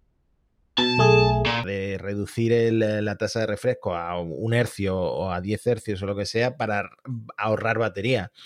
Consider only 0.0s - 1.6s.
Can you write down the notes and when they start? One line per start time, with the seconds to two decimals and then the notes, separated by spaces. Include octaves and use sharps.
0.78 B2 A5
0.98 B1 A3 G#4
1.46 A#2